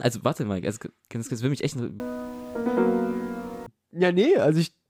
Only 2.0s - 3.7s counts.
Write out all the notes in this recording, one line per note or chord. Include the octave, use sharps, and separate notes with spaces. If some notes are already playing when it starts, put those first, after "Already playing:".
Already playing: B3 D#4
A#3
B3
F#3 A#3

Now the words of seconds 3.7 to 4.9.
Ja, nee, also ich.